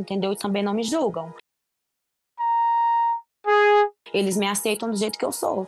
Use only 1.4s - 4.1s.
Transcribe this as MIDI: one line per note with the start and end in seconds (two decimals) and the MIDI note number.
2.39 3.14 82
3.48 3.82 68